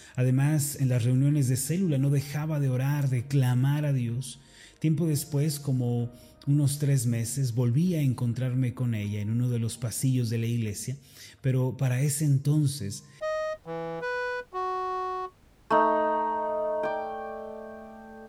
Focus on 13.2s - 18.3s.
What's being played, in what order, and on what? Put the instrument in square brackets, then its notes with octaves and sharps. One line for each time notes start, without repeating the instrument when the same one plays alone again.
[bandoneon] D#5
E3
B4
F#4
[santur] A3 D#4
D5 G5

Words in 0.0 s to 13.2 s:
Además, en las reuniones de célula no dejaba de orar, de clamar a Dios. Tiempo después, como unos tres meses, volví a encontrarme con ella en uno de los pasillos de la iglesia, pero para ese entonces